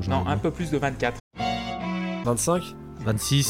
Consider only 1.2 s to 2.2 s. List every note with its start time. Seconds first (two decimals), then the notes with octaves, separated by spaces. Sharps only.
1.35 B1 A#2 C#5 F5 F#5
1.79 F#3 E4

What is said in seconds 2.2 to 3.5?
25 26.